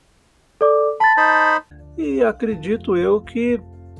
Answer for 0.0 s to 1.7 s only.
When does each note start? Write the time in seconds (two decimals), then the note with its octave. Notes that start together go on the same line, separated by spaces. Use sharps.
0.61 A4 D5 D6
1.00 A5 B5 A6
1.17 D#4 C5 B5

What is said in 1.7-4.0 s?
e acredito eu que,